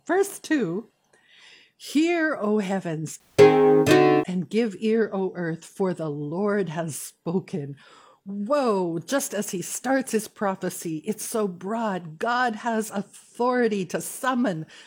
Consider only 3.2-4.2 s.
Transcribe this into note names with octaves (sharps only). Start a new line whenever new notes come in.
D#3 C4 G#4
D3 D#4 F#4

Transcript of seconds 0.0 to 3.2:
Verse 2 Hear, O heavens,